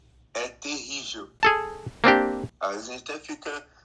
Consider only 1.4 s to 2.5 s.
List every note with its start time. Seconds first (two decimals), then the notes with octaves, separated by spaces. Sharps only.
1.43 G#4 A4 A5
2.04 A#3 C4 D4 G4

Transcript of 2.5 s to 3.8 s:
Às vezes a gente até fica